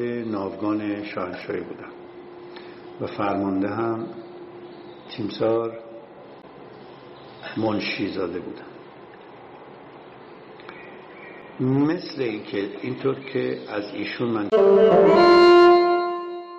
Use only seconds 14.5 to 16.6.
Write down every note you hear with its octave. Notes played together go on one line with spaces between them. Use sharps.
A3
G3
A3
F3
G3
E4
F4